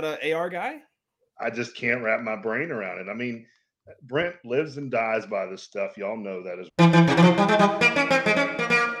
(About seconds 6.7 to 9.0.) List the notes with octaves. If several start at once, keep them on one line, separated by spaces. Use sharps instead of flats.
E3
E3
C3
E3
F3
G3
G#3
G3
A#3
C#4
C4
G#3
C#4
A#3
A#3